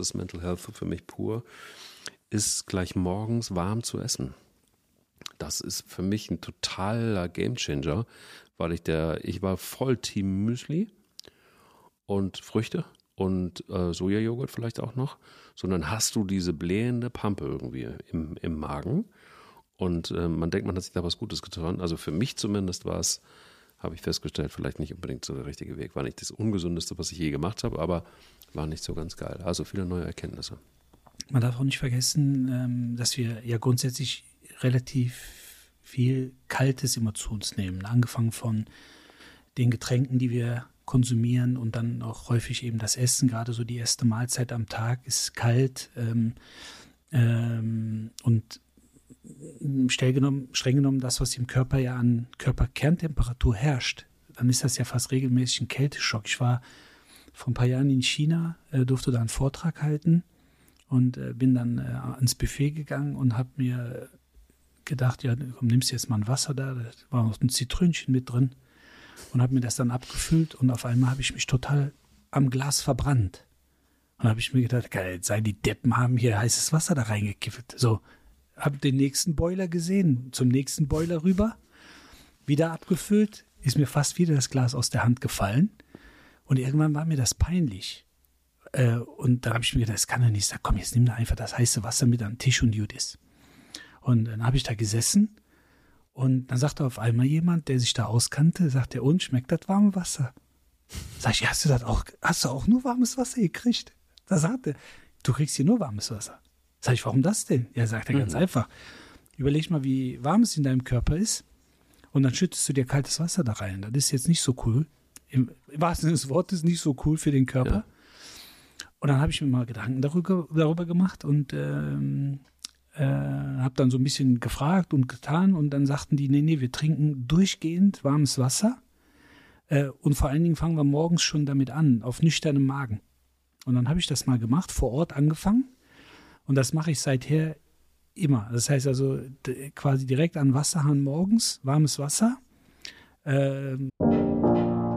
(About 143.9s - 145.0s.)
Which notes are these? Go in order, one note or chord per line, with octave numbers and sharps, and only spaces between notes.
G1 F2 D3 G3 A#3
A#1 A#2 F3 A#3